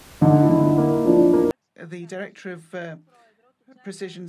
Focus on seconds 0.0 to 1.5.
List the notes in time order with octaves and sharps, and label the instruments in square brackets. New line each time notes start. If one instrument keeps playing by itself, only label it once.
[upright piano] D3 [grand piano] D#4
[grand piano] E4
[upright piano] D3
[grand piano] E4
[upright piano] A#3
[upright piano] F3 [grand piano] D4
[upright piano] A#3